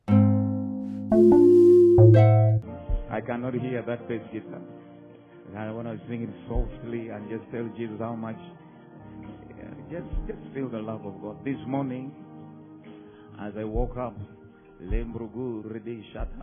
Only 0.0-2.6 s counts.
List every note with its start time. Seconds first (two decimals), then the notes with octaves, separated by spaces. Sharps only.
0.08 G#2 C4
1.12 A3 F4
1.32 D4
1.98 A2
2.14 C5 E5 F#5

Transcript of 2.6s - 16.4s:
I cannot hear that bass guitar. I want to sing it softly and just tell Jesus how much. Just, just feel the love of God. This morning, as I woke up.